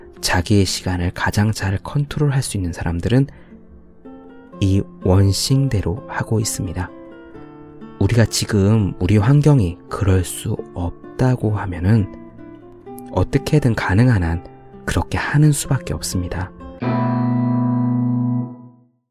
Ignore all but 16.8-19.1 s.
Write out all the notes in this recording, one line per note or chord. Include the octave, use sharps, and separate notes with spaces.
B2 A3 B3 E4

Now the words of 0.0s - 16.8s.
자기의 시간을 가장 잘 컨트롤 할 수 있는 사람들은 이 원싱대로 하고 있습니다. 우리가 지금 우리 환경이 그럴 수 없다고 하면은 어떻게든 가능한 한 그렇게 하는 수밖에 없습니다.